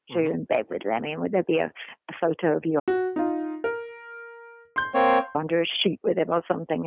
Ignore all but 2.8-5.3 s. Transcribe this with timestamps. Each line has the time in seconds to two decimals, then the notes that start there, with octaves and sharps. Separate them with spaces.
2.88 F#4
3.16 D#4 F4
3.64 A#4
4.76 C6 G6
4.94 A#3 C4 C#5